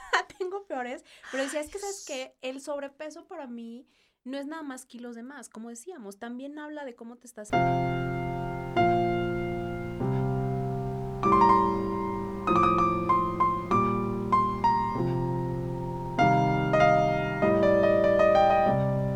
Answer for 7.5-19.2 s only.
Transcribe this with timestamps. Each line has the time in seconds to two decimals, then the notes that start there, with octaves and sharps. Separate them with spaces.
7.53 C3 F3 F5
8.76 A#2 F3 F5
10.00 C3 G3
11.23 A2 G3 D6
11.32 C6
11.41 A#5
11.49 C6
12.47 A2 F3 D#6
12.56 D6
12.63 D#6
12.78 D6
13.09 C6
13.40 C6
13.71 A#2 G3 D6
14.32 C6
14.64 A#5
14.95 C3 F3
16.18 C3 D#3 G3 F5
16.73 D#5
16.80 F5
17.42 A2 G3 D#5
17.63 D5
17.83 D#5
18.04 D5
18.19 D#5
18.35 G5
18.50 D#5
18.66 C3 G3 D5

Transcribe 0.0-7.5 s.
tengo peores, pero decía, es que, ¿sabes qué? El sobrepeso para mí no es nada más kilos de más, como decíamos, también habla de cómo te estás